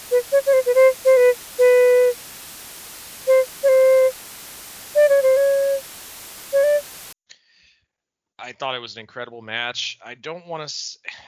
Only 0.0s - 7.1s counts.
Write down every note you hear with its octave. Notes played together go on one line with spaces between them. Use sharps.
B4
C#5
C#5
C5
B4
C5
C5
B4
B4
C5
C#5
C5
D5
C#5
C5
C#5
C#5
D5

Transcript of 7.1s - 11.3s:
I thought it was an incredible match. I don't want to.